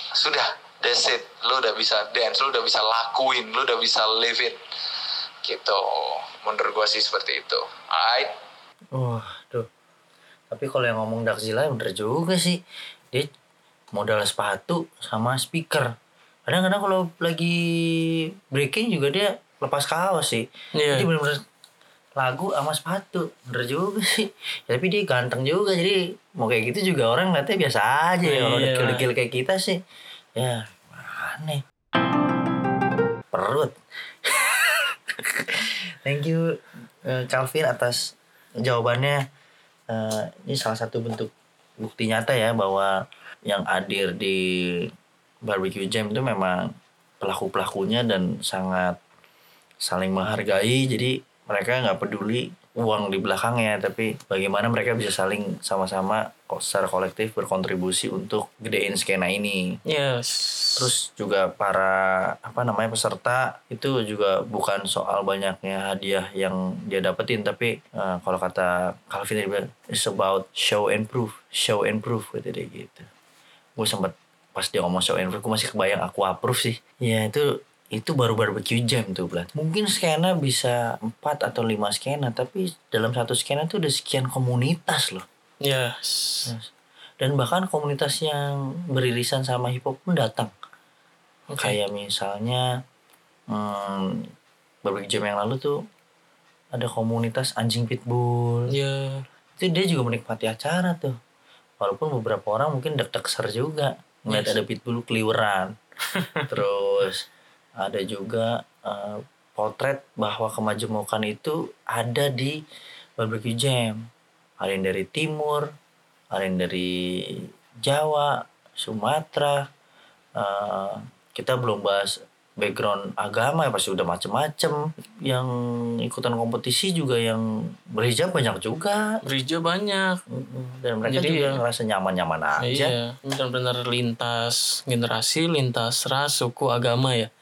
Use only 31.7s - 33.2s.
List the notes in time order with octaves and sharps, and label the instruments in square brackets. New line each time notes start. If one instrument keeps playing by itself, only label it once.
[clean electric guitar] C2 A#2 F3 C4 [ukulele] E4
[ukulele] D4
E4
E4
G4
G4
C5
A#4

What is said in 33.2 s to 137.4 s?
Perut. Thank you eh, Calvin atas jawabannya. Eh, ini salah satu bentuk bukti nyata ya bahwa yang hadir di barbecue jam itu memang pelaku pelakunya dan sangat saling menghargai. Jadi mereka nggak peduli uang di belakangnya tapi bagaimana mereka bisa saling sama-sama kok secara kolektif berkontribusi untuk gedein skena ini. Yes. terus juga para apa namanya peserta itu juga bukan soal banyaknya hadiah yang dia dapetin tapi eh, kalau kata Calvin tadi bilang it's about show and proof show and proof kata dia gitu. Gue sempet pas dia ngomong show and proof gue masih kebayang aku approve sih. Ya itu itu baru barbecue jam tuh Blan. Mungkin skena bisa 4 atau 5 skena tapi dalam satu skena tuh ada sekian komunitas loh. Yes. Dan bahkan komunitas yang beririsan sama hip hop pun datang. Oke. Kayak misalnya hmm, beberapa jam yang lalu tuh ada komunitas anjing pitbull. Ya. Itu dia juga menikmati acara tuh. Walaupun beberapa orang mungkin deg ser juga ngeliat Yes. ada pitbull keliweran. Terus ada juga eh, potret bahwa kemajemukan itu ada di barbecue jam. Ada yang dari timur, ada yang dari Jawa, Sumatera. Eh, kita belum bahas background agama ya pasti udah macem-macem. Yang ikutan kompetisi juga yang berhijab banyak juga. Gereja banyak. Dan mereka Jadi- juga ngerasa nyaman-nyaman aja. Iya, benar-benar lintas generasi, lintas ras, suku, agama ya.